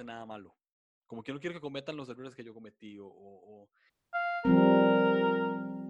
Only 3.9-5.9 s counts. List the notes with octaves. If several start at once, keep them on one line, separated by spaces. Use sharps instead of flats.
F5
F3 G3 C4 A#4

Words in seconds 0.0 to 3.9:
nada malo como que no quiero que cometan los errores que yo cometí o,